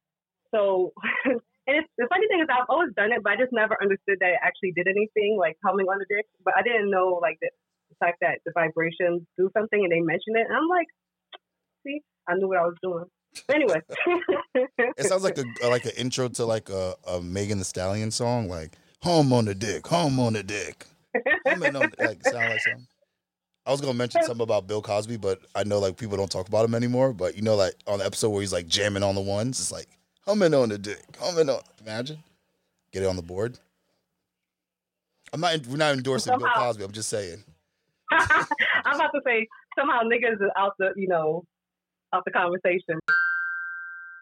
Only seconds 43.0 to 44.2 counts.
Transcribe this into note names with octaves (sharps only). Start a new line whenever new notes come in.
F6 G6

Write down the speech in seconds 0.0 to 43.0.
So And it's, the funny thing is, I've always done it, but I just never understood that it actually did anything, like humming on the dick. But I didn't know, like, the, the fact that the vibrations do something, and they mentioned it. And I'm like, see, I knew what I was doing. Anyway. It sounds like a like an intro to like a, a Megan Thee Stallion song, like "Home on the Dick, Home on the Dick." On like sound like something. I was gonna mention something about Bill Cosby, but I know like people don't talk about him anymore. But you know, like on the episode where he's like jamming on the ones, it's like humming on the dick, humming on. Imagine, get it on the board. I'm not. We're not endorsing Bill Cosby. I'm just saying. I'm about to say somehow niggas is out the, you know, out the conversation.